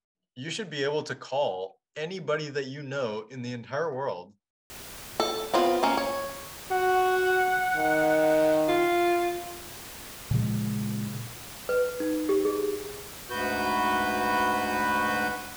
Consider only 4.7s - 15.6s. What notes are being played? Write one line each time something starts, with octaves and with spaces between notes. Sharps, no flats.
A4
B3 C4 F4
A#3 C#4
C#5
F#4 F#5
D#3
F4
A#2 C#3 F3 G#3
B4
D#4
G4
G#4
D2 G#2 F#4 B4 G6